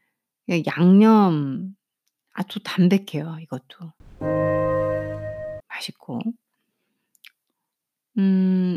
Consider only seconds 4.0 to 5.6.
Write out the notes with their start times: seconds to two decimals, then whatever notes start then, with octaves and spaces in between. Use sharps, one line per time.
4.21 G#2 D#3 C5 D#5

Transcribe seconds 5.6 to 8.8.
맛있고. 음